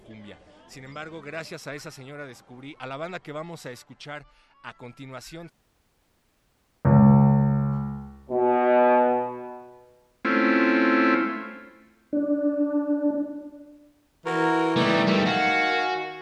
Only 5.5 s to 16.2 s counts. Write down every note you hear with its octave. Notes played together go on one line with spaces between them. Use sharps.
C#2
B2
A3 C4 C#4 E4 F4
D4
E3 F#4 A#4
E3 G3 A3 D#4 E4 D5
D#3 G3 A3 E5
F#4 F5 G#5